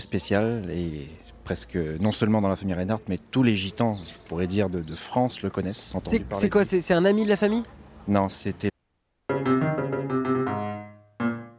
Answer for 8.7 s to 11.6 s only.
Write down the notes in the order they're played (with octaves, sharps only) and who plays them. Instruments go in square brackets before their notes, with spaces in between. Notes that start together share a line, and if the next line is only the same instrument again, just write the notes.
[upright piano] C#3
C3
D#3
C#3
C#3
C3
C3
C3
G#2
A#2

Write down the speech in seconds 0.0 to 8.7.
spécial et presque non seulement dans la famille Reinhardt, mais tous les gitans, je pourrais dire, de, de France le connaissent. C'est c'est quoi. C'est c'est un ami de la famille? Non, c'était